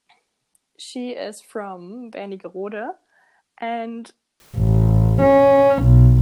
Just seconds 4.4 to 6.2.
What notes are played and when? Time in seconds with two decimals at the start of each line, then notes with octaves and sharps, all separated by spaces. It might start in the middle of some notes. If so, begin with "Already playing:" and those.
4.57 A1
5.21 C#4
5.82 B1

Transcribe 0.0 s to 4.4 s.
she is from Wernigerode, and